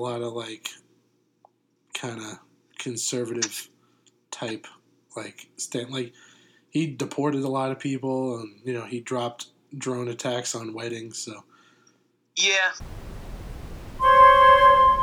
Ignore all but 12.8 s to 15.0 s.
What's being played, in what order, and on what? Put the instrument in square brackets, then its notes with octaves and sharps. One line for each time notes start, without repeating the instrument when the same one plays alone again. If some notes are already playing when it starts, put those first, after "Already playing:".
[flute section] C5 C#5 [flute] C6